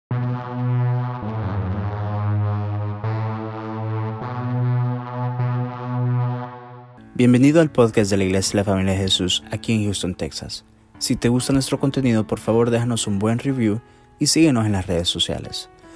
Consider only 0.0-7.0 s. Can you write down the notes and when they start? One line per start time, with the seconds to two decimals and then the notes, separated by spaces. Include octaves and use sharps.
0.11 B2
1.22 G#2
1.28 A2
1.43 F#2
1.52 G#2
1.57 F#2
1.73 G#2
3.04 A2
4.21 B2
5.39 B2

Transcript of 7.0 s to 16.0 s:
bienvenido al podcast de la Iglesia de la Familia de Jesús aquí en Houston, Texas. Si te gusta nuestro contenido, por favor déjanos un buen review y síguenos en las redes sociales.